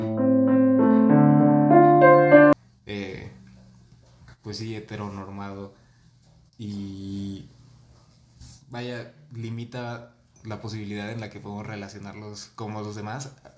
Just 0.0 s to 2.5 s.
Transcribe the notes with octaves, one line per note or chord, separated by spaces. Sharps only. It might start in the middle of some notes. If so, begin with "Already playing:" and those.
Already playing: A2
C4
C4
A3
D3
D3
F4
C5
D4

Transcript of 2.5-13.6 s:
eh, pues sí, heteronormado y vaya, limita la posibilidad en la que podemos relacionarlos como los demás